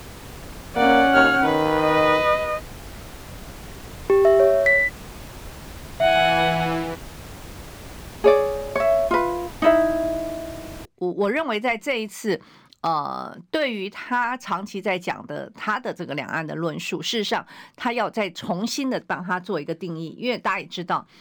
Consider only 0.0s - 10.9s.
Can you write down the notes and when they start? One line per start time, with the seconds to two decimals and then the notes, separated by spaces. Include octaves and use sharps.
0.76 A#3 C#4 D5 F#5
1.13 D#2 C#5 F6
1.43 D#3 B4
1.80 D#5
4.10 G4
4.25 E5
4.40 C#5
4.66 B6
6.00 E3 E5 F#5 G#5
8.24 G#4 C#5 D5
8.75 C#5 E5
9.11 F4 B4
9.62 D#4 E4 E5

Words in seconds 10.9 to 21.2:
我我认为在这一次。呃，对于他长期在讲的他的这个两岸的论述，事实上他要再重新的帮他做一个定义，因为大家也知道，